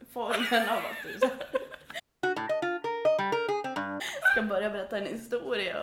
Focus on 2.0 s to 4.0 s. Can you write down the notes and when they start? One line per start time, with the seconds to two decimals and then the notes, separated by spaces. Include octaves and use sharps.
2.23 F#4
2.36 A2
2.49 D#5
2.62 F4
2.84 A#4
3.05 D#5
3.19 G3
3.32 A#4
3.49 G#4
3.64 C4
3.76 G2